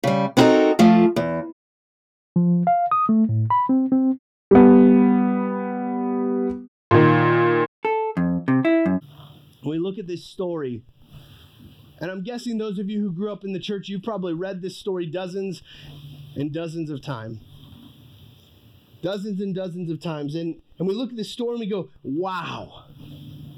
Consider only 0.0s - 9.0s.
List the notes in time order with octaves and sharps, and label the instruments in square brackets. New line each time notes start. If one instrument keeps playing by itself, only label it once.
[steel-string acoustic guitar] C#3 G3
B3 C4 D#4 F#4 A4 A#4
F3 A3 F4
E2
[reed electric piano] F3
F5
D#6
A3
A2
B5
C4
C4
[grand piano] G3 B3
[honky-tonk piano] A#2 D#3
[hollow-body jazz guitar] A4
F2
C3
E4
F#2